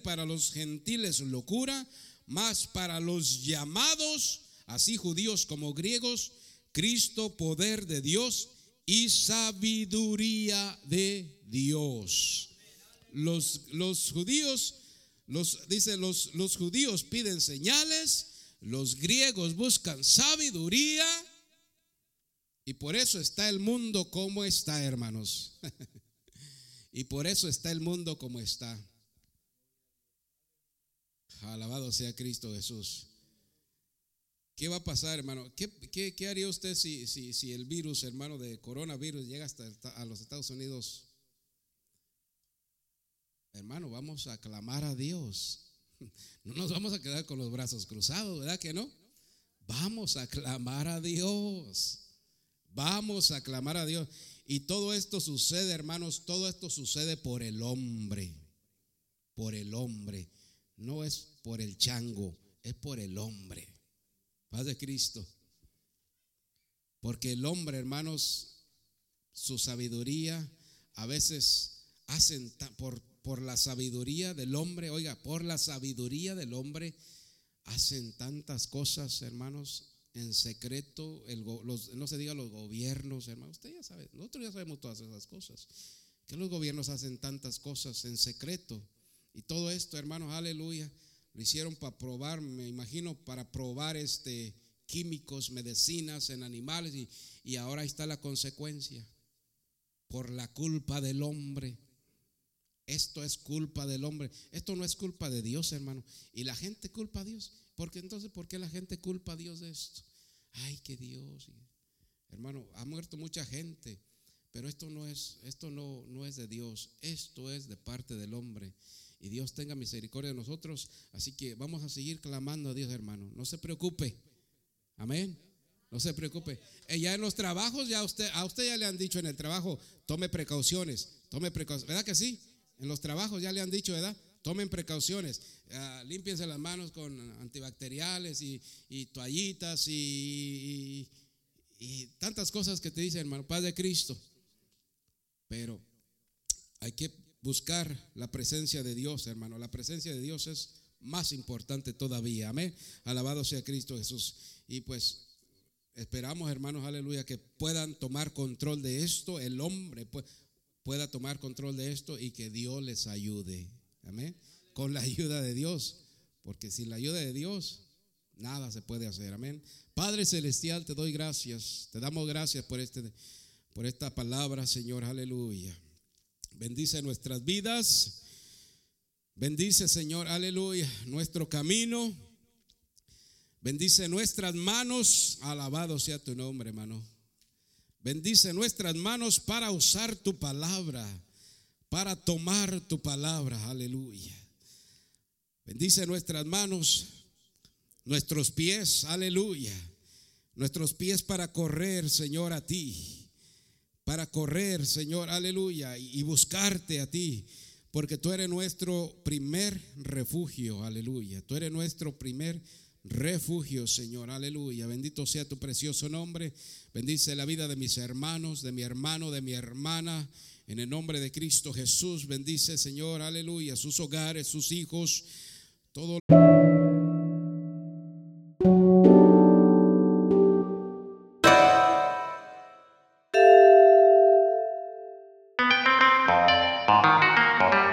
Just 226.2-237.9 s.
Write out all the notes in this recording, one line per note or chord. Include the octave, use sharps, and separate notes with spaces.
D#3 E3 D4 C#5 E5
F#3 F#4
B3 D4 D#4 G4 A4 A#4
G4
E4 C5 D5 D#5 F#5
G4 A4 E5 F5
B3
G5
C4
C4
F2
D5
G#2
D#3
F#4
A#3
F#2
G3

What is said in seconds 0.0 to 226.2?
para los gentiles locura, mas para los llamados, así judíos como griegos, Cristo poder de Dios y sabiduría de Dios. Los, los judíos, los, dice, los, los judíos piden señales, los griegos buscan sabiduría y por eso está el mundo como está, hermanos. Y por eso está el mundo como está. Alabado sea Cristo Jesús. ¿Qué va a pasar, hermano? ¿Qué, haría usted si, si, el virus, hermano, de coronavirus llega hasta a los Estados Unidos? Hermano, vamos a clamar a Dios. No nos vamos a quedar con los brazos cruzados, ¿verdad que no? Vamos a clamar a Dios. Vamos a clamar a Dios. Y todo esto sucede, hermanos, todo esto sucede por el hombre, por el hombre. No es por el chango, es por el hombre. Paz de Cristo. Porque el hombre, hermanos, su sabiduría, a veces hacen por, por la sabiduría del hombre, oiga, por la sabiduría del hombre, hacen tantas cosas, hermanos, en secreto, el, no se diga los gobiernos, hermano, usted ya sabe, nosotros ya sabemos todas esas cosas, que los gobiernos hacen tantas cosas en secreto. Y todo esto, hermanos, aleluya, lo hicieron para probar, me imagino, para probar este químicos, medicinas en animales y, y ahora está la consecuencia. Por la culpa del hombre. Esto es culpa del hombre. Esto no es culpa de Dios, hermano. Y la gente culpa a Dios. Porque entonces, ¿por qué la gente culpa a Dios de esto? Ay, que Dios. Hermano, ha muerto mucha gente, pero esto no es, esto no, no es de Dios, esto es de parte del hombre. Y Dios tenga misericordia de nosotros. Así que vamos a seguir clamando a Dios, hermano. No se preocupe. Amén. No se preocupe. Eh, ya en los trabajos, ya usted, a usted ya le han dicho en el trabajo, tome precauciones, tome precauciones. ¿Verdad que sí? En los trabajos ya le han dicho, ¿verdad? Tomen precauciones, uh, límpiense las manos con antibacteriales y, toallitas y, tantas cosas que te dicen, hermano, paz de Cristo. Pero hay que buscar la presencia de Dios, hermano. La presencia de Dios es más importante todavía. Amén. Alabado sea Cristo Jesús. Y pues esperamos, hermanos, aleluya, que puedan tomar control de esto, el hombre pueda tomar control de esto y que Dios les ayude. Amén. Con la ayuda de Dios. Porque sin la ayuda de Dios, nada se puede hacer. Amén. Padre Celestial, te doy gracias. Te damos gracias por, este, por esta palabra, Señor. Aleluya. Bendice nuestras vidas. Bendice, Señor, aleluya, nuestro camino. Bendice nuestras manos, alabado sea tu nombre, hermano. Bendice nuestras manos para usar tu palabra, para tomar tu palabra, aleluya. Bendice nuestras manos, nuestros pies, aleluya. Nuestros pies para correr, Señor, a ti. Para correr, Señor, aleluya. Y buscarte a ti. Porque tú eres nuestro primer refugio, aleluya. Tú eres nuestro primer refugio, Señor, aleluya. Bendito sea tu precioso nombre. Bendice la vida de mis hermanos, de mi hermano, de mi hermana. En el nombre de Cristo Jesús, bendice, Señor, aleluya, sus hogares, sus hijos todo